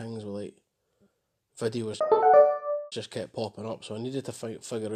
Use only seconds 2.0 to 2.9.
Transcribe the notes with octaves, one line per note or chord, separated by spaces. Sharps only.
D#5
A4
F#5
D5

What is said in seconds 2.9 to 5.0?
just kept popping up, so I needed to fi- figure